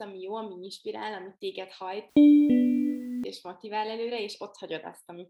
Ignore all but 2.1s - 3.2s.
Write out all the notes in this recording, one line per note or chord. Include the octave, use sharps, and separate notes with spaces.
D4
B3